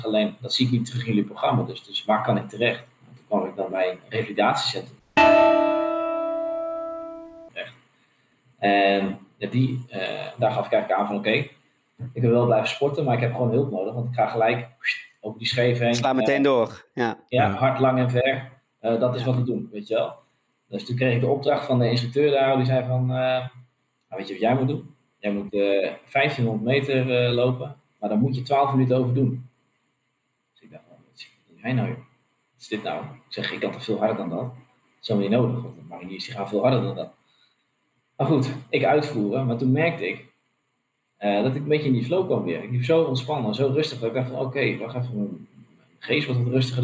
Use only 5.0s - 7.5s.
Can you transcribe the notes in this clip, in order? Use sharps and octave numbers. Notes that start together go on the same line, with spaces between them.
D4 E4 D#5 A5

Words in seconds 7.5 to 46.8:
terecht. En die, daar gaf ik eigenlijk aan van oké, ik wil wel blijven sporten, maar ik heb gewoon hulp nodig, want ik ga gelijk over die scheef heen. Sla meteen uh, door. Ja. ja, hard, lang en ver. Uh, dat is wat we doen, weet je wel. Dus toen kreeg ik de opdracht van de instructeur daar, die zei van, uh, nou, weet je wat jij moet doen? Jij moet 1500 meter lopen, maar dan moet je 12 minuten over doen. Dus ik dacht, wat doe jij nou joh? Wat is dit nou? Ik zeg, ik kan toch veel harder dan dat? Dat is helemaal niet nodig, want de mariniers die gaan veel harder dan dat. Maar goed, ik uitvoeren, maar toen merkte ik, uh, dat ik een beetje in die flow kwam weer. Ik liep zo ontspannen, zo rustig, dat ik dacht van oké, okay, wacht even, mijn geest wat rustiger